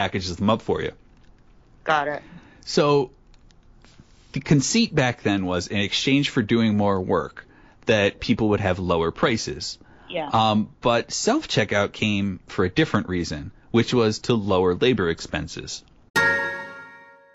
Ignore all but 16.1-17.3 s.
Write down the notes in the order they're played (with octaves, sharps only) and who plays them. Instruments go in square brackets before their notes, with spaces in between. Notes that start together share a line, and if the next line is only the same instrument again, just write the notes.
[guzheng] A#4 C#5